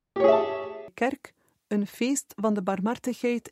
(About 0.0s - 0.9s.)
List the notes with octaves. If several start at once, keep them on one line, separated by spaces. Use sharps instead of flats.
G4 G#4 C#5 E5 A5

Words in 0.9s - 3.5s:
kerk een feest van de barmhartigheid